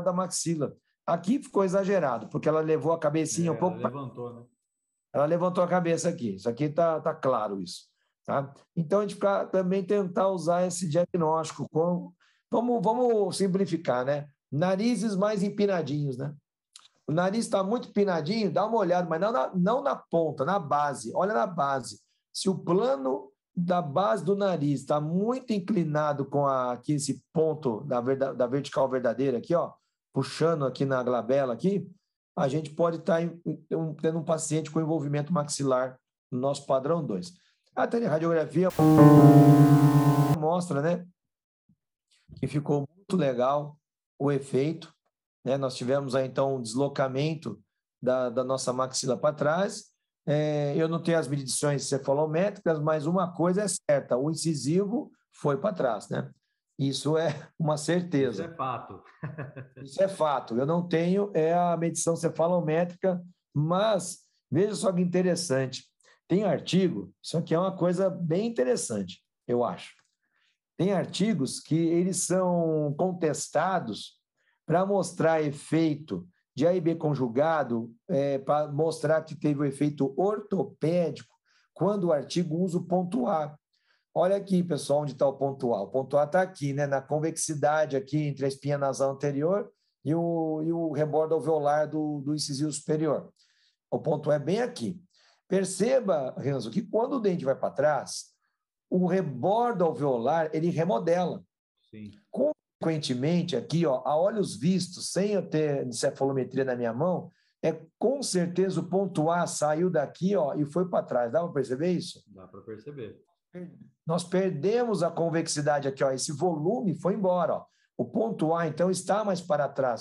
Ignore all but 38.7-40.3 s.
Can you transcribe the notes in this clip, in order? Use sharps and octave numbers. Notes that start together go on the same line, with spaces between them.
D#3
D3
C#3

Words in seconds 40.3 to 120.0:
mostra, né, que ficou muito legal o efeito. Né? Nós tivemos aí, então, um deslocamento da, da nossa maxila para trás. É, eu não tenho as medições cefalométricas, mas uma coisa é certa: o incisivo foi para trás, né? Isso é uma certeza. Isso é fato. Isso é fato. Eu não tenho é a medição cefalométrica, mas veja só que interessante. Tem artigo, isso aqui é uma coisa bem interessante eu acho. Tem artigos que eles são contestados para mostrar efeito de AIB conjugado, é, para mostrar que teve o efeito ortopédico, quando o artigo usa o ponto A. Olha aqui, pessoal, onde está o ponto A. O ponto A está aqui, né, na convexidade aqui entre a espinha nasal anterior e o, e o rebordo alveolar do, do incisivo superior. O ponto A é bem aqui. Perceba, Renzo, que quando o dente vai para trás, o rebordo alveolar ele remodela. Sim. Consequentemente, aqui, ó, a olhos vistos, sem eu ter encefalometria na minha mão, é com certeza o ponto A saiu daqui ó, e foi para trás. Dá para perceber isso? Dá para perceber. Nós perdemos a convexidade aqui, ó, esse volume foi embora. Ó. O ponto A, então, está mais para trás.